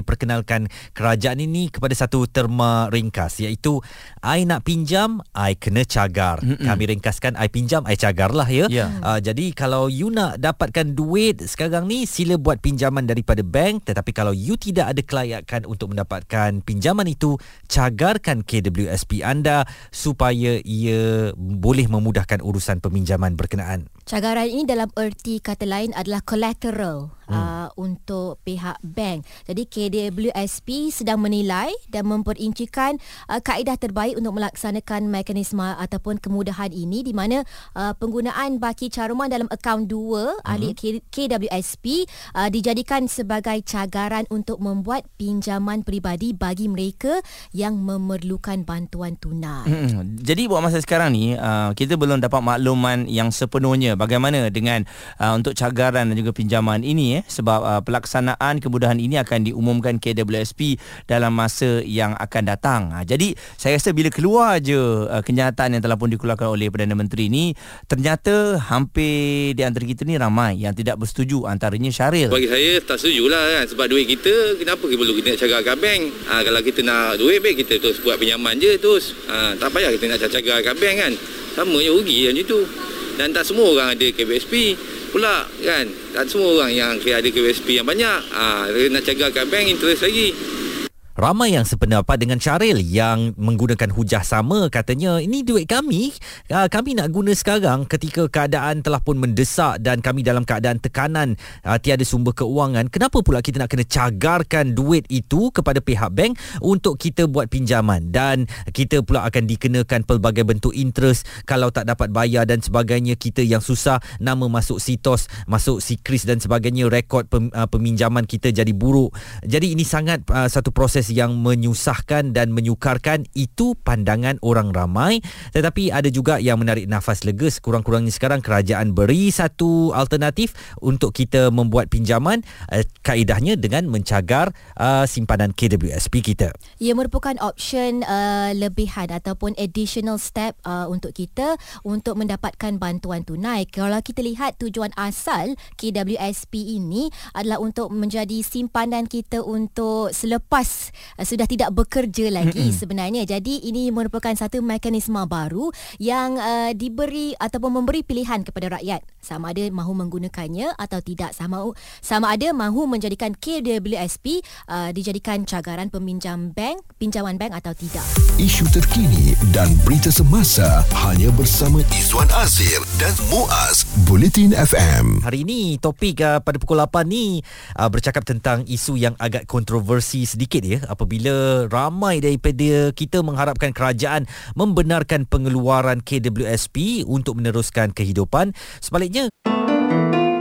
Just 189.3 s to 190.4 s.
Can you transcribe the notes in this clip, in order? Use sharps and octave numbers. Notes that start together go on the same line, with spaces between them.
A3 B3
A#3
D4
B3
E3
A3
F4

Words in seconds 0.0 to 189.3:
diperkenalkan kerajaan ini kepada satu terma ringkas iaitu I nak pinjam I kena cagar. Mm-mm. Kami ringkaskan I pinjam I cagar lah ya. Yeah. Uh, jadi kalau you nak dapatkan duit sekarang ni sila buat pinjaman daripada bank tetapi kalau you tidak ada kelayakan untuk mendapatkan pinjaman itu cagarkan KWSP anda supaya ia boleh memudahkan urusan peminjaman berkenaan. Cagaran ini dalam erti kata lain adalah collateral hmm. uh, untuk pihak bank. Jadi KWSP sedang menilai dan memperincikan uh, kaedah terbaik untuk melaksanakan mekanisme ataupun kemudahan ini di mana uh, penggunaan baki caruman dalam akaun dua hmm. ahli KWSP uh, dijadikan sebagai cagaran untuk membuat pinjaman peribadi bagi mereka yang memerlukan bantuan tunai. Hmm. Jadi buat masa sekarang ni uh, kita belum dapat makluman yang sepenuhnya bagaimana dengan uh, untuk cagaran dan juga pinjaman ini eh sebab uh, pelaksanaan kemudahan ini akan diumumkan KWSP dalam masa yang akan datang. Uh, jadi saya rasa bila keluar je uh, kenyataan yang telah pun dikeluarkan oleh Perdana Menteri ini ternyata hampir di antara kita ni ramai yang tidak bersetuju antaranya Syaril. Bagi saya tak setuju lah kan sebab duit kita kenapa kita perlu kita nak cagarkan bank. Ha, kalau kita nak duit baik kita terus buat pinjaman je terus. Ha, tak payah kita nak cagarkan bank kan. Sama je rugi macam tu dan tak semua orang ada KBSP pula kan? Tak semua orang yang ada KBSP yang banyak. Ha, nak jaga kat bank interest lagi Ramai yang sependapat dengan Syaril yang menggunakan hujah sama. Katanya ini duit kami. Uh, kami nak guna sekarang ketika keadaan telah pun mendesak dan kami dalam keadaan tekanan uh, tiada sumber keuangan. Kenapa pula kita nak kena cagarkan duit itu kepada pihak bank untuk kita buat pinjaman? Dan kita pula akan dikenakan pelbagai bentuk interest kalau tak dapat bayar dan sebagainya. Kita yang susah nama masuk sitos masuk sikris dan sebagainya rekod pem, uh, peminjaman kita jadi buruk. Jadi ini sangat uh, satu proses proses yang menyusahkan dan menyukarkan itu pandangan orang ramai tetapi ada juga yang menarik nafas lega sekurang-kurangnya sekarang kerajaan beri satu alternatif untuk kita membuat pinjaman uh, kaedahnya dengan mencagar uh, simpanan KWSP kita. Ia merupakan option uh, lebihan ataupun additional step uh, untuk kita untuk mendapatkan bantuan tunai. Kalau kita lihat tujuan asal KWSP ini adalah untuk menjadi simpanan kita untuk selepas uh, sudah tidak bekerja lagi mm-hmm. sebenarnya. Jadi ini merupakan satu mekanisme baru yang uh, diberi ataupun memberi pilihan kepada rakyat sama ada mahu menggunakannya atau tidak sama sama ada mahu menjadikan KWSP uh, dijadikan cagaran peminjam bank, pinjaman bank atau tidak. Isu terkini dan berita semasa hanya bersama Izwan Azir dan Muaz Bulletin FM. Hari ini topik uh, pada pukul 8 ni uh, bercakap tentang isu yang agak kontroversi sedikit ya apabila ramai daripada kita mengharapkan kerajaan membenarkan pengeluaran KWSP untuk meneruskan kehidupan. Sebaliknya